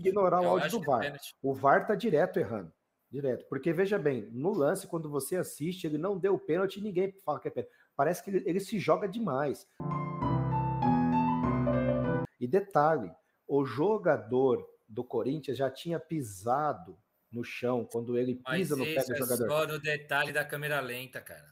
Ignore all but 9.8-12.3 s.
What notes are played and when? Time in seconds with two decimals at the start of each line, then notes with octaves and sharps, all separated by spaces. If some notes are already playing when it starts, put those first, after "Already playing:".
Already playing: F2 D3 F3
9.91 C6
10.21 C2 C3 E3 B5
10.51 A5
10.82 E2 B2 G#5
11.12 A5
11.28 B5
11.43 C2 B2 C6
11.67 D5
11.73 C5
11.88 D5
12.04 C3 E3 B4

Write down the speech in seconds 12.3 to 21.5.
E detalhe, o jogador do Corinthians já tinha pisado no chão quando ele Mas pisa no pé do é jogador. só no detalhe da câmera lenta, cara.